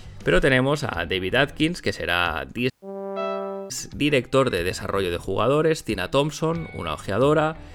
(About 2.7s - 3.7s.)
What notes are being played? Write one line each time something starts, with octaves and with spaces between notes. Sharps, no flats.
G3
E5